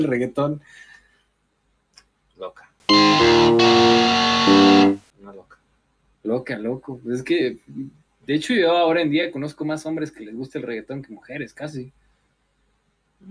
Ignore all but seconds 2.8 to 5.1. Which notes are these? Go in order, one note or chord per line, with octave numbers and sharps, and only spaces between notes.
G#2 D#3 C6
D#2 A#2
A#3 F#4
G2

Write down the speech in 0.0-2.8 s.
reggaetón. Loca,